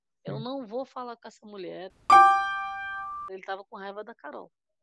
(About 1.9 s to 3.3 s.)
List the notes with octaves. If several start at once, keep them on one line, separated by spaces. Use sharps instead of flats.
G5 D6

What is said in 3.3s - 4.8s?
Ele estava com raiva da Carol.